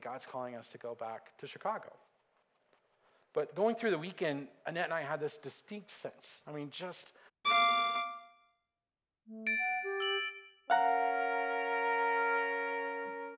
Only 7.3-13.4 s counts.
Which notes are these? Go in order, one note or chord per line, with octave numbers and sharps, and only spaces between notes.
F5 D6
A3
A6 D7
F#5
G4
E6 F#7
C#4 A#4 F5 F#5 A#5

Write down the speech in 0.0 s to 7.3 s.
God's calling us to go back to Chicago. But going through the weekend, Annette and I had this distinct sense. I mean, just